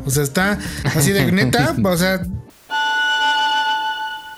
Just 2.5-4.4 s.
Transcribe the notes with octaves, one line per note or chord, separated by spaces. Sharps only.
A5 F#6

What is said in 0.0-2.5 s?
O sea, está así de neta. o sea,